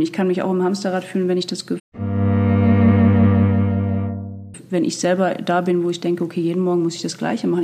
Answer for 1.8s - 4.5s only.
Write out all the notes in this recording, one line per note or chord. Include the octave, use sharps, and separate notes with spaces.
G2 A#3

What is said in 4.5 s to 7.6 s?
wenn ich selber da bin, wo ich denke, okay, jeden Morgen muss ich das Gleiche machen.